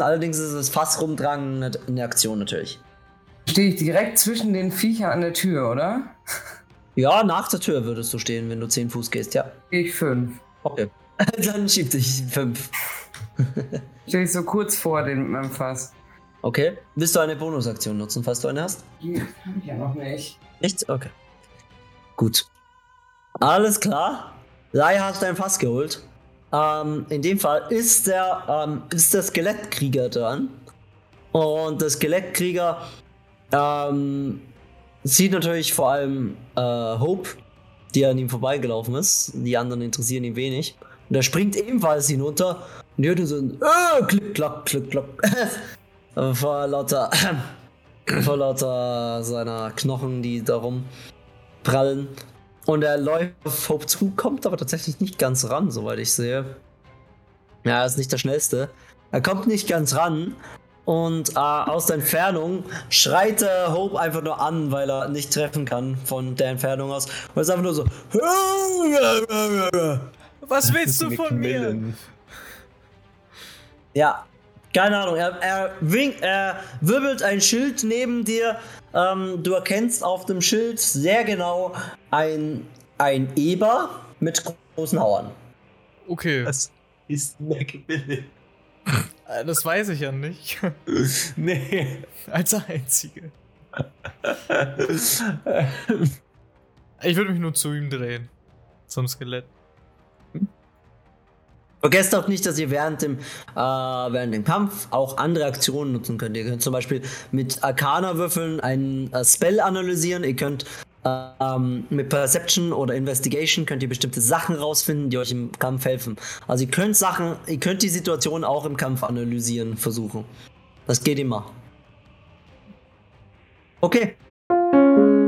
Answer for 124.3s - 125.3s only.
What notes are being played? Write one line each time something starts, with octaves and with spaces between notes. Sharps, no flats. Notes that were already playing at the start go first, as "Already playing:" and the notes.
F4
C#4
G#3